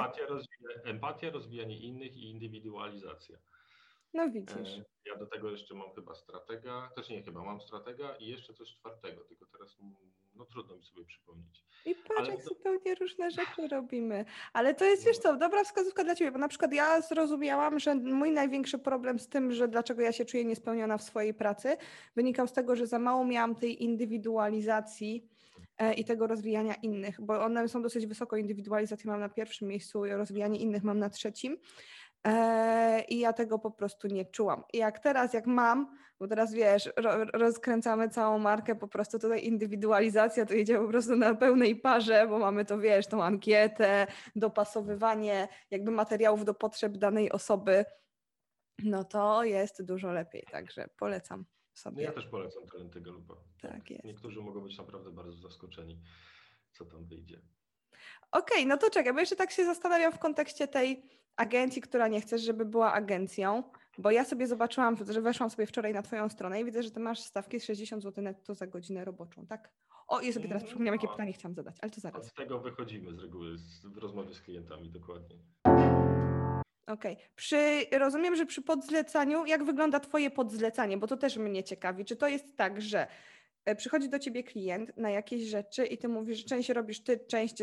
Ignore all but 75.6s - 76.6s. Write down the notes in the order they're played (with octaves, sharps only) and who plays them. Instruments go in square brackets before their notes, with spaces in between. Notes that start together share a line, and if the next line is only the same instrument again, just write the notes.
[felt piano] F2 C3 F3 A3 C#4 F#5